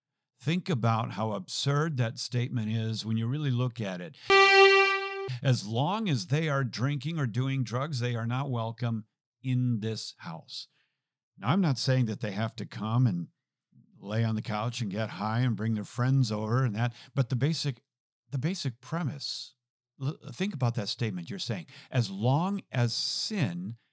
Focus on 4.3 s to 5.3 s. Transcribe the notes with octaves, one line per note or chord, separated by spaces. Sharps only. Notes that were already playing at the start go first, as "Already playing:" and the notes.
Already playing: G4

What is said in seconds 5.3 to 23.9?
As long as they are drinking or doing drugs, they are not welcome in this house. Now, I'm not saying that they have to come and lay on the couch and get high and bring their friends over and that, but the basic the basic premise think about that statement you're saying. As long as sin